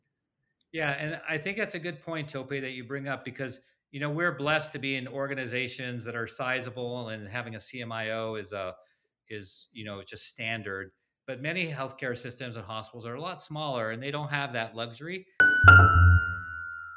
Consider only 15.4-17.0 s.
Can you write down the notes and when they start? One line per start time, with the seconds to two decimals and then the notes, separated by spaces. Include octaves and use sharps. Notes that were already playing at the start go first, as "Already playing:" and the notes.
Already playing: F#6
15.64 F#2 F6
15.79 E6
15.95 F2